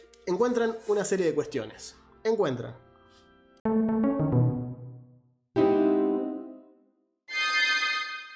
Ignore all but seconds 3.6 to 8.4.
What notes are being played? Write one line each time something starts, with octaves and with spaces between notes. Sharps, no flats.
A3
A3
C#4
D#3
B2
G#3 B3 C4 D#4 E4 G4
D#6 G6 A6 C7